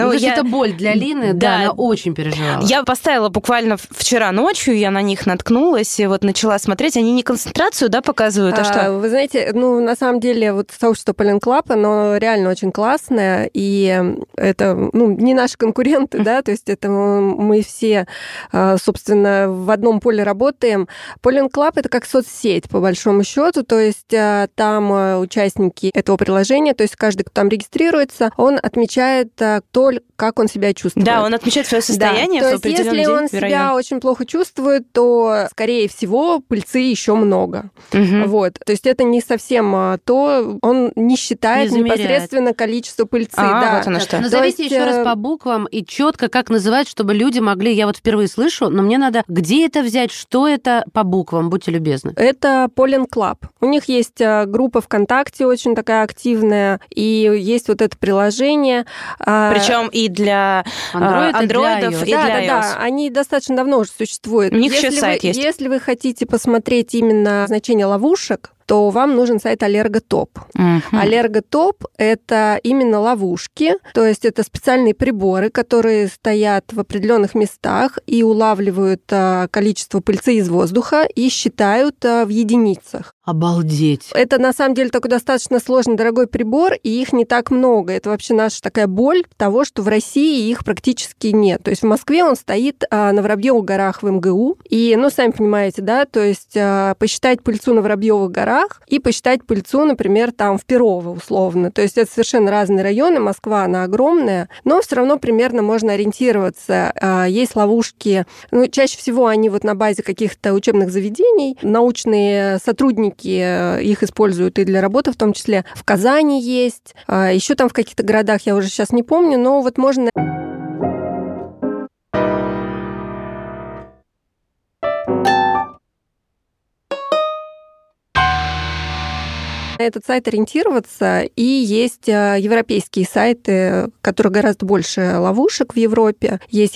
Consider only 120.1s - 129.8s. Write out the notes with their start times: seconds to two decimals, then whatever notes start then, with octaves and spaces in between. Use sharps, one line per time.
120.16 F2 C3 D#3 F#5 C#7
120.79 F1 F#2 C3 D#5 F5
121.62 G#3 C4 D4
122.14 C2 A#2 G3 D#4 B4 D#5
124.83 D5 E5
125.07 G#1 F#3 B3
125.25 G5 A5
125.55 D6
126.91 C#5
127.12 D#5
128.16 D#2 A#2 D3 F#5 C6 G6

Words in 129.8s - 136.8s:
этот сайт ориентироваться, и есть э, европейские сайты, которые гораздо больше ловушек в Европе, есть